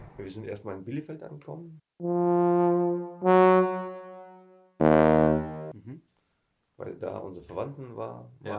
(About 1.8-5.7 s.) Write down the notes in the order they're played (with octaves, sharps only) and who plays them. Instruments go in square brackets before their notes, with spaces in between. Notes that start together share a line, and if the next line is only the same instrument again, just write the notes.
[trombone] F3
F#3
[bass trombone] D#2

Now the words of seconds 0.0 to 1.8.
Wir sind erstmal in Bielefeld angekommen.